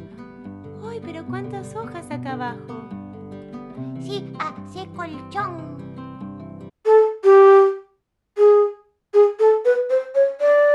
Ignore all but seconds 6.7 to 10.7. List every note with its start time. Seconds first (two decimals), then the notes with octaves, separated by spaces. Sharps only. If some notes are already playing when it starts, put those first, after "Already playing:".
6.86 A4
7.24 G4
8.38 G#4
9.14 G#4
9.39 A4
9.65 B4
9.90 C5
10.15 C#5
10.41 D5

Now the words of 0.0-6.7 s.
Ay, pero cuántas hojas acá abajo. Sí, ah, sí, colchón.